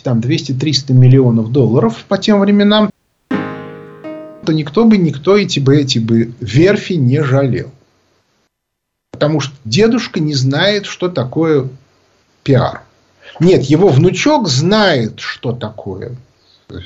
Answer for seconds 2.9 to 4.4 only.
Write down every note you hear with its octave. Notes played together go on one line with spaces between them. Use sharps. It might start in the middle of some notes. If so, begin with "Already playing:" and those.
G#2 D#3 G#3 C4
D#4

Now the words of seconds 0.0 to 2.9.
там 200-300 миллионов долларов по тем временам,